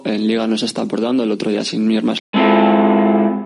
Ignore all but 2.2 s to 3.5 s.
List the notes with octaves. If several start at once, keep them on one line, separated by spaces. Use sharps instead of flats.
G#3 C4 E4 F4 A4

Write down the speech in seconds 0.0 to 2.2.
en Liga nos está aportando, el otro día sin ir más